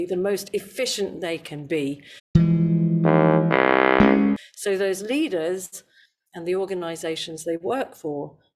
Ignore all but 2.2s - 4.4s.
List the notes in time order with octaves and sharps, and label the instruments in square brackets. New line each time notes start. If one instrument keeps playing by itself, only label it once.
[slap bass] E3 F3 G#3
[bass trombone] D#2
C2
[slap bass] G#3 C#4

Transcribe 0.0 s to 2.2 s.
the most efficient they can be.